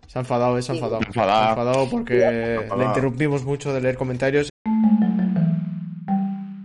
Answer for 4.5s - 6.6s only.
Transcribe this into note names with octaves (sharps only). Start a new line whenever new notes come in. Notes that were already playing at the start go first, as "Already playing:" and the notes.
A3
G#3
F#3
F#3
E3
G3